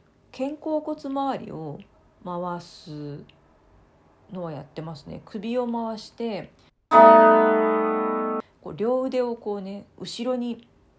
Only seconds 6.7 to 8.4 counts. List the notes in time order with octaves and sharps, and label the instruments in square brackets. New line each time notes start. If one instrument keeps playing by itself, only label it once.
[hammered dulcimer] G3 A3 B3 D#4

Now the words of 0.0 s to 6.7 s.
肩甲骨周りを回すのはやってますね。首を回して